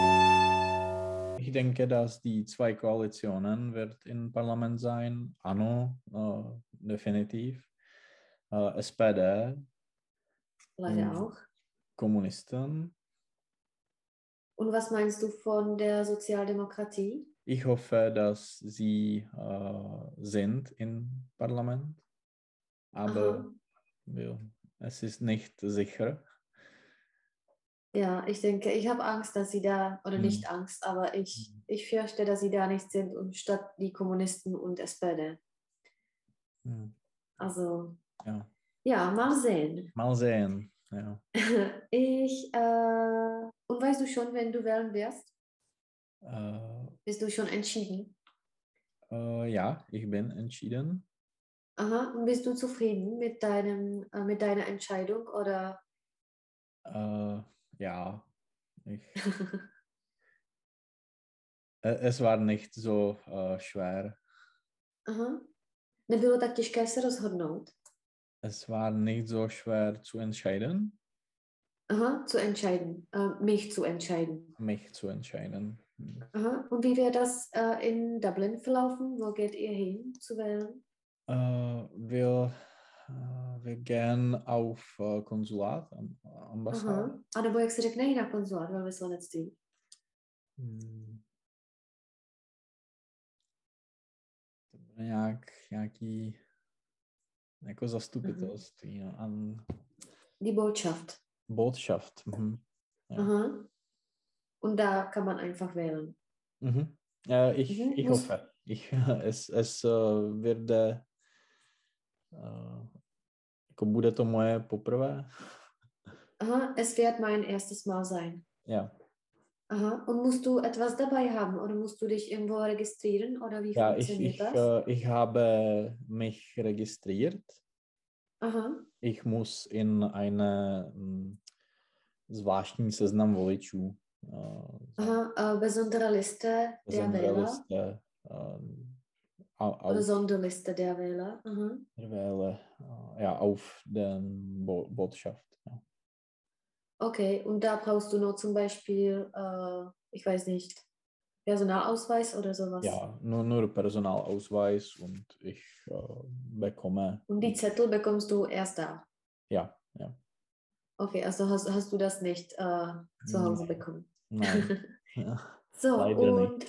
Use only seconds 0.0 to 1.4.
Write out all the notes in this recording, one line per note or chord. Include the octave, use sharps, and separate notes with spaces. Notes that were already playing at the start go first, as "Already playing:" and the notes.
Already playing: F#2 A5